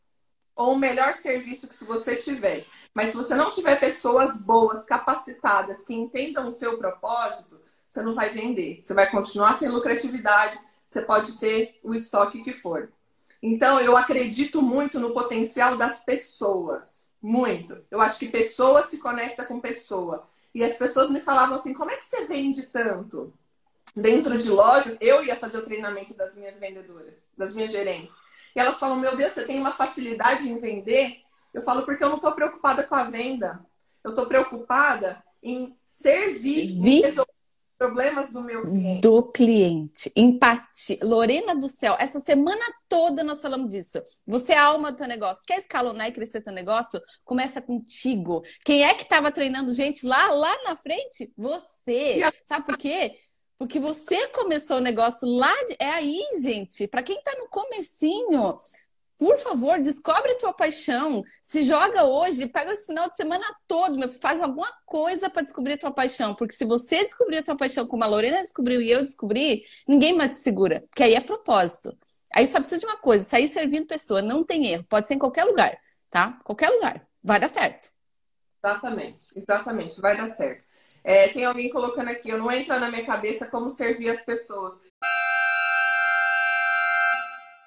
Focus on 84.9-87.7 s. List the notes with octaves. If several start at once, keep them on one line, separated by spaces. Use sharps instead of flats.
F5 G5 E6 F6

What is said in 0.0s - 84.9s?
ou o melhor serviço que se você tiver. Mas se você não tiver pessoas boas, capacitadas, que entendam o seu propósito, você não vai vender. Você vai continuar sem lucratividade, você pode ter o estoque que for. Então, eu acredito muito no potencial das pessoas. Muito. Eu acho que pessoa se conecta com pessoa. E as pessoas me falavam assim: como é que você vende tanto? Dentro de loja, eu ia fazer o treinamento das minhas vendedoras, das minhas gerentes. E elas falam: Meu Deus, você tem uma facilidade em vender? Eu falo: Porque eu não estou preocupada com a venda. Eu estou preocupada em servir, em resolver problemas do meu cliente. Do cliente. Empatia. Lorena do céu, essa semana toda nós falamos disso. Você é a alma do teu negócio. Quer escalonar e crescer teu negócio? Começa contigo. Quem é que estava treinando gente lá, lá na frente? Você. Sabe por quê? Porque você começou o negócio lá, de... é aí, gente. Para quem está no comecinho, por favor, descobre a tua paixão. Se joga hoje, pega esse final de semana todo, faz alguma coisa para descobrir a tua paixão. Porque se você descobrir a tua paixão como a Lorena descobriu e eu descobri, ninguém mais te segura. Porque aí é propósito. Aí só precisa de uma coisa, sair servindo pessoa. Não tem erro. Pode ser em qualquer lugar, tá? Qualquer lugar. Vai dar certo. Exatamente, exatamente. Vai dar certo. É, tem alguém colocando aqui, eu não entra na minha cabeça como servir as pessoas.